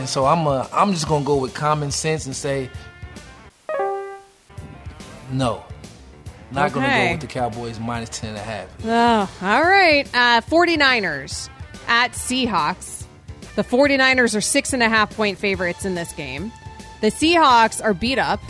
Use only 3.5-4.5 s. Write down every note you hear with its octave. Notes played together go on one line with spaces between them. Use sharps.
D#5
C#5
G4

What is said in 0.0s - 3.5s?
And so I'm, a, I'm just going to go with common sense and say